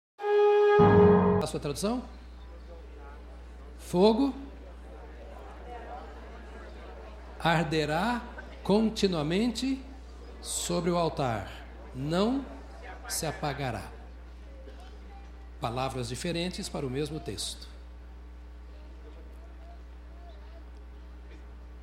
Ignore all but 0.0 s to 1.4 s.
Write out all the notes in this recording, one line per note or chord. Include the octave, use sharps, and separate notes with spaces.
G#4
F#1 G#2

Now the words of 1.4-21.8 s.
a sua tradução? Fogo arderá continuamente sobre o altar não se apagará. Palavras diferentes para o mesmo texto.